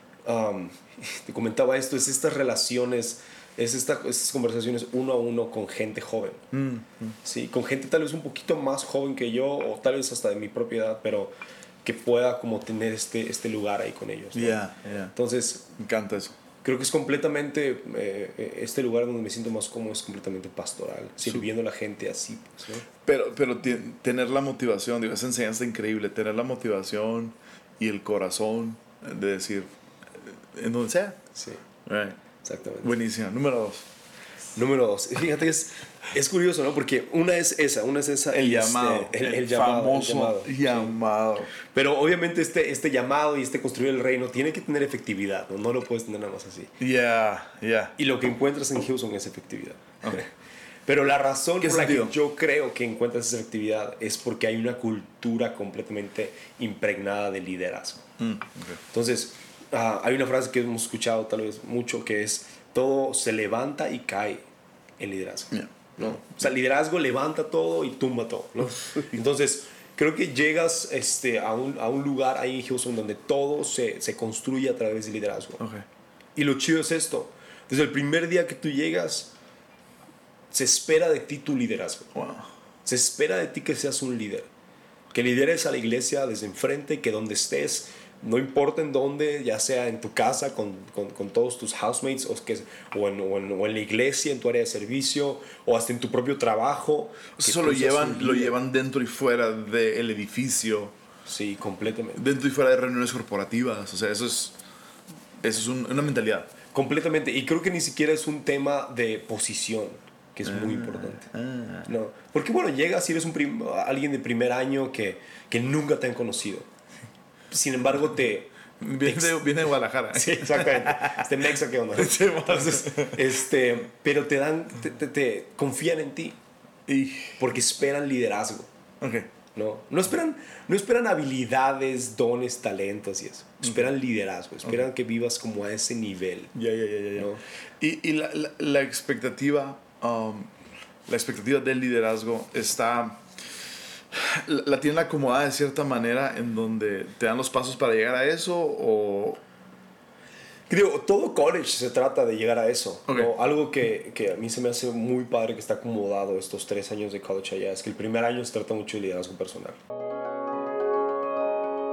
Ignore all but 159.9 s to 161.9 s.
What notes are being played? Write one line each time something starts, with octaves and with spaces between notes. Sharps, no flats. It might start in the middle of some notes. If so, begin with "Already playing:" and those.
Already playing: B2 G#3 C#5 D#5
G#4
C#4
F#4
G#4
C#3 G#3 B4
G#4
F#4
C#4
C#5
D#5
C#3 F#3 D#5
F#5
D#5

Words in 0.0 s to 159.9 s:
um, te comentaba esto, es estas relaciones, es esta, estas conversaciones uno a uno con gente joven. Mm, mm. Sí, con gente tal vez un poquito más joven que yo o tal vez hasta de mi propiedad, pero que pueda como tener este, este lugar ahí con ellos. Ya, Entonces... Me encanta eso creo que es completamente, eh, este lugar donde me siento más cómodo es completamente pastoral, sirviendo a la gente así. Pues, pero, pero tener la motivación, digo, esa enseñanza increíble, tener la motivación y el corazón de decir, en donde sea. Sí. Right. Exactamente. Buenísimo. Número dos. Número dos. Fíjate, es, es curioso, ¿no? Porque una es esa, una es esa. El este, llamado. el, famoso llamado. Pero obviamente este, este llamado y este construir el reino tiene que tener efectividad, ¿no? No lo puedes tener nada más así. Ya, ya. Y lo que encuentras en Houston es efectividad. Pero la razón por la que yo creo que encuentras esa efectividad es porque hay una cultura completamente impregnada de liderazgo. Mm, Entonces, ah, hay una frase que hemos escuchado tal vez mucho que es todo se levanta y cae en liderazgo. ¿no? O sea, liderazgo levanta todo y tumba todo. ¿no? Entonces, creo que llegas este, a, un, a un lugar ahí en Houston donde todo se, se construye a través del liderazgo. Y lo chido es esto. Desde el primer día que tú llegas, se espera de ti tu liderazgo. Se espera de ti que seas un líder. Que lideres a la iglesia desde enfrente, que donde estés no importa en dónde, ya sea en tu casa con, con, con todos tus housemates o, que, o, en, o, en, la iglesia, en tu área de servicio, o hasta en tu propio trabajo. Eso lo llevan, lo llevan dentro y fuera del edificio. Sí, completamente. Dentro y fuera de reuniones corporativas. O sea, eso es, eso es una mentalidad. Completamente. Y creo que ni siquiera es un tema de posición que es muy ah, importante. Ah. No, porque bueno, llegas y eres un alguien de primer año que, que nunca te han conocido sin embargo, te... Viene, de, viene de Guadalajara. Sí, exactamente. Este Mexa, ¿qué onda? este, pero te dan, te, te, confían en ti. Y... Porque esperan liderazgo. Okay. No, no esperan, no esperan habilidades, dones, talentos y eso. Esperan liderazgo, esperan que vivas como a ese nivel. Ya, ya, ya, ya. Y, y la, la, expectativa, um, la expectativa del liderazgo está la tienen acomodada de cierta manera en donde te dan los pasos para llegar a eso o... Creo, todo college se trata de llegar a eso. Algo que, que, a mí se me hace muy padre que está acomodado estos tres años de college allá es que el primer año se trata mucho de liderazgo personal.